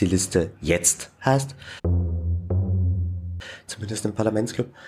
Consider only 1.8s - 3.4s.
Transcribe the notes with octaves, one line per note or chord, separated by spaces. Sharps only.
F2
E2
F2
F#2
G2
F#2
F2
E2
F2